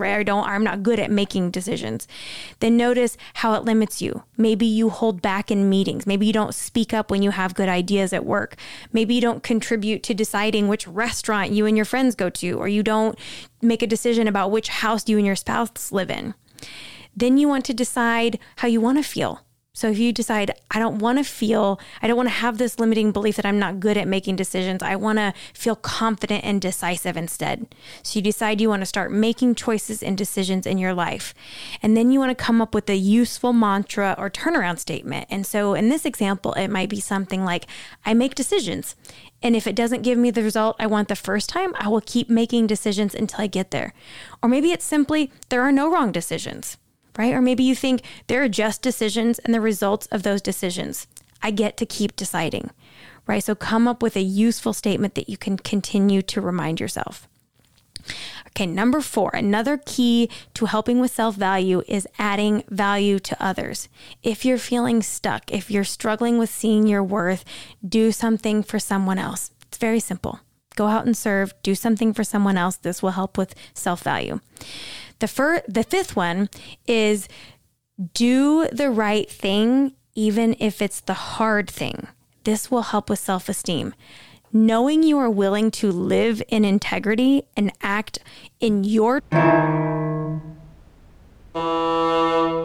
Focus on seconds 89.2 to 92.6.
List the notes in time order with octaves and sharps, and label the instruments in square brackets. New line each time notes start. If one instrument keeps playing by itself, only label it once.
[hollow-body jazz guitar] D#3 E4
[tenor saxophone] E3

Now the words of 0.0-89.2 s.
right? I don't, I'm not good at making decisions. Then notice how it limits you. Maybe you hold back in meetings. Maybe you don't speak up when you have good ideas at work. Maybe you don't contribute to deciding which restaurant you and your friends go to, or you don't make a decision about which house you and your spouse live in. Then you want to decide how you want to feel. So if you decide, I don't want to feel, I don't want to have this limiting belief that I'm not good at making decisions, I want to feel confident and decisive instead. So you decide you want to start making choices and decisions in your life. And then you want to come up with a useful mantra or turnaround statement. And so in this example, it might be something like, I make decisions. And if it doesn't give me the result I want the first time, I will keep making decisions until I get there. Or maybe it's simply, there are no wrong decisions right? Or maybe you think there are just decisions and the results of those decisions. I get to keep deciding, right? So come up with a useful statement that you can continue to remind yourself. Okay, number four, another key to helping with self value is adding value to others. If you're feeling stuck, if you're struggling with seeing your worth, do something for someone else. It's very simple. Go out and serve, do something for someone else. This will help with self value. The fir- the fifth one is do the right thing even if it's the hard thing. This will help with self-esteem. Knowing you are willing to live in integrity and act in your